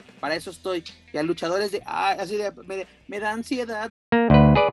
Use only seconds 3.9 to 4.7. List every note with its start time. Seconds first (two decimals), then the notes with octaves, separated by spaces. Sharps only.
4.12 A#3
4.30 D2 B4
4.55 G#4 B4 D5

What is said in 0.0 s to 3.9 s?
Para eso estoy. Y hay luchadores de, ah, así de, me da ansiedad,